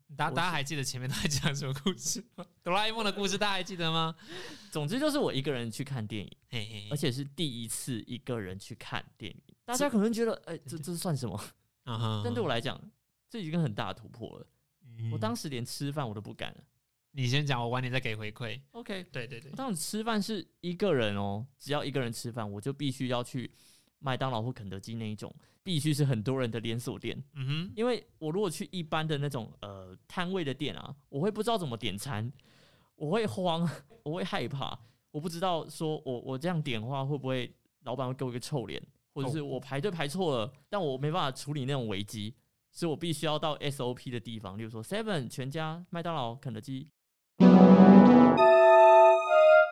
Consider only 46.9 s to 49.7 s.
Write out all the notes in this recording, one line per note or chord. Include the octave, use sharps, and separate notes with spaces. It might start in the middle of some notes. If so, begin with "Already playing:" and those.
F#1 B1 E3 F#3 G3 B3
B3
F#4 E5 A5 D#6
D#5 F5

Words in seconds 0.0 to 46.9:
我大大家还记得前面在讲什么故事吗？哆啦 A 梦的故事大家还记得吗？总之就是我一个人去看电影，嘿嘿而，且是第一次一个人去看电影。大家可能觉得，哎、这这算什么？嗯哼但对我来讲，这已经很大的突破了。嗯我当时连吃饭我都不敢了。你先讲，我晚点再给回馈。OK，对对对我，当时吃饭是一个人哦，只要一个人吃饭，我就必须要去 麦当劳或肯德基那一种，必须是很多人的连锁店。嗯哼，因为我如果去一般的那种呃摊位的店啊，我会不知道怎么点餐，我会慌，我会害怕，我不知道说我我这样点的话会不会老板会给我一个臭脸，或者是我排队排错了，但我没办法处理那种危机，所以我必须要到 SOP 的地方，例如说 Seven、全家、麦当劳、肯德基。